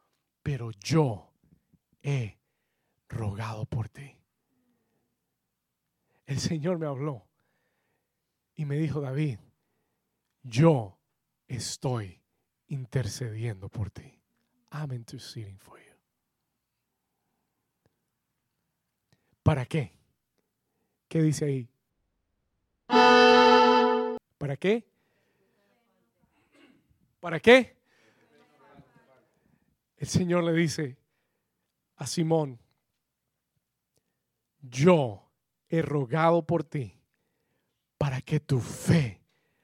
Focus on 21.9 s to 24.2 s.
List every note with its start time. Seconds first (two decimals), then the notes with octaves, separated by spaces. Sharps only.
22.91 B3 A4